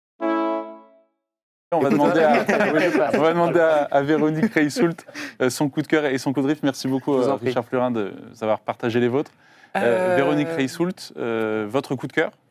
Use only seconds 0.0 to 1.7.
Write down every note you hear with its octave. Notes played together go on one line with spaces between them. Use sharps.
A3 C#4 E4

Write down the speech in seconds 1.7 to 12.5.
On va demander à, on va demander à, à Véronique Reissoult euh, son coup de cœur et son coup de riff. Merci beaucoup, Je. Richard Fleurin, de nous avoir partagé les vôtres. Euh, Véronique Reissoult, euh, votre coup de cœur